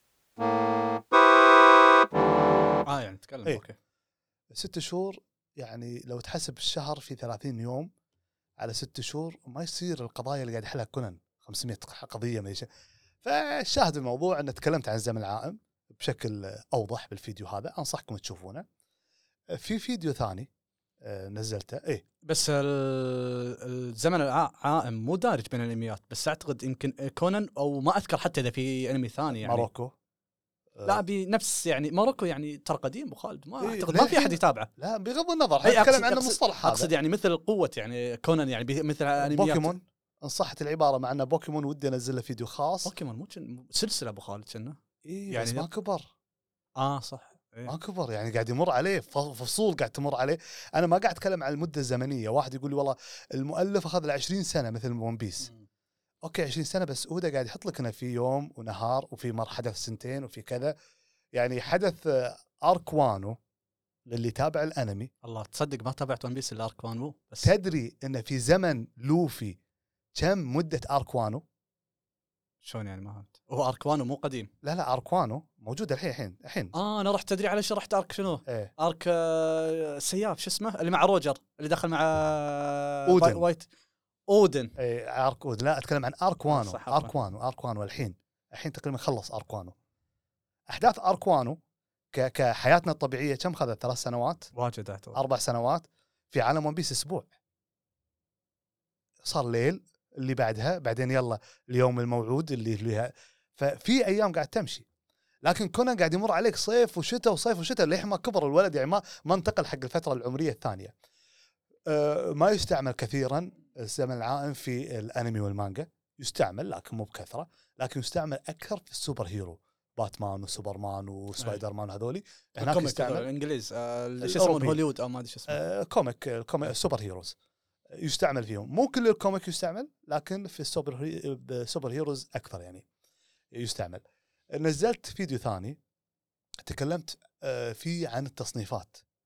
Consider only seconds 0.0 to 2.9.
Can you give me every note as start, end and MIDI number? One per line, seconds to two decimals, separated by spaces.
0.39 0.97 45
0.39 0.97 58
1.13 2.03 64
1.13 2.03 67
1.13 2.03 71
1.13 2.03 72
1.13 2.03 85
1.13 2.03 87
2.13 2.81 39
2.13 2.81 50
2.13 2.81 52
2.13 2.81 55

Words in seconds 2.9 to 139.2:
آه يعني تكلم إيه. أوكي. ست شهور يعني لو تحسب الشهر في 30 يوم على ست شهور ما يصير القضايا اللي قاعد يحلها كونان. 500 قضية ما. فالشاهد الموضوع ان تكلمت عن الزمن العائم بشكل أوضح بالفيديو هذا أنصحكم تشوفونه. في فيديو ثاني آه، نزلته. إيه. بس ال- الزمن العائم مو دارج بين الأنميات بس أعتقد يمكن كونان أو ما أذكر حتى إذا في أنمي ثاني يعني. ماروكو. لا بنفس يعني ماروكو يعني ترى قديم أبو خالد. ما إيه، أعتقد ما في أحد يتابعه. لا بغض النظر نتكلم عن المصطلح هذا. أقصد يعني مثل قوة يعني كونان يعني مثل أنميات. بوكيمون. إن صحت العبارة مع أن بوكيمون ودي أنزل له فيديو خاص. بوكيمون مو سلسلة أبو خالد كنا. إيه يعني يعني ما كبر. آه صح. إيه. ما كبر يعني قاعد يمر عليه فصول قاعد تمر عليه. أنا ما قاعد أتكلم عن المدة الزمنية. واحد يقول لي والله المؤلف أخذ له 20 سنة مثل ون بيس. أوكي 20 سنة بس اودا قاعد يحط لك إنه في يوم ونهار وفي مر حدث سنتين وفي كذا. يعني حدث آه، arc وانو للي تابع الأنمي. الله تصدق ما تابعت ون بيس إلا arc وانو بس تدري انه في زمن لوفي كم مدة arc وانو شلون يعني ما فهمت؟ هو arc وانو مو قديم. لا لا arc وانو موجود الحين الحين الحين. آه أنا رحت تدري على شو رحت arc شنو؟ إيه. arc آه، سياف شو اسمه؟ اللي مع روجر اللي دخل مع. باي- وايت أودن. إيه arc لا أتكلم عن arc وانو صح، عفواً. arc وانو arc وانو الحين. الحين تقريبا خلص arc وانو أحداث arc وانو ك- كحياتنا الطبيعية كم خذت؟ ثلاث سنوات؟ واجد اعتقد أربع سنوات. في عالم ون بيس أسبوع. صار ليل اللي بعدها بعدين يلا اليوم الموعود اللي اللي ففي أيام قاعد تمشي. لكن كونان قاعد يمر عليك صيف وشتاء وصيف وشتاء للحين ما كبر الولد؟ يعني ما ما انتقل حق الفترة العمرية الثانية. أه ما يستعمل كثيرا. الزمن العائم في الانمي والمانجا. يستعمل لكن مو بكثرة لكن يستعمل أكثر في ال superhero. باتمان وسوبرمان وسبايدر مان هذولي هناك يستعمل. الانجليز آه، شو يسمون. هوليوود أو ما أدري شو اسمه. آه، comic ال comic ال superheroes. يستعمل فيهم. مو كل ال comic يستعمل لكن في ال super he- بال superheroes أكثر يعني يستعمل. نزلت فيديو ثاني تكلمت آه، فيه عن التصنيفات